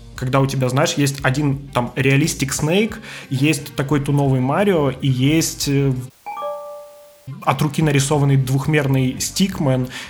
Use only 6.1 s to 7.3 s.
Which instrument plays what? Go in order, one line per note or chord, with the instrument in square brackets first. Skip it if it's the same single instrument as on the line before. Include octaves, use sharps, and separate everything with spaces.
[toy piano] G#5
A5
D6
D5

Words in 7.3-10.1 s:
от руки нарисованный двухмерный Стикмен,